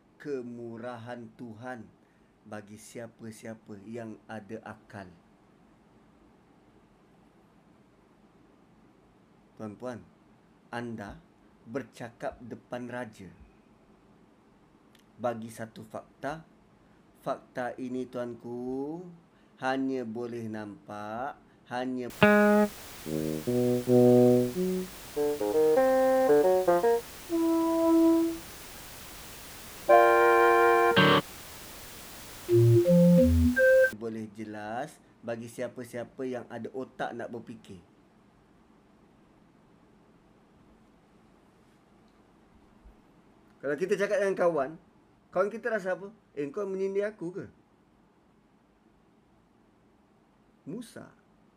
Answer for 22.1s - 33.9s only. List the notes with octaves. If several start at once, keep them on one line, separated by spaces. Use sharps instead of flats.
G#3
D#2
B2
B2
F#3
D3
G#2
D#3
C4
D3
F#3
F3
A#3
E4
F4 A#4 D5 F5 G5
D3 F#3 G6
A#2
F3
E2
C5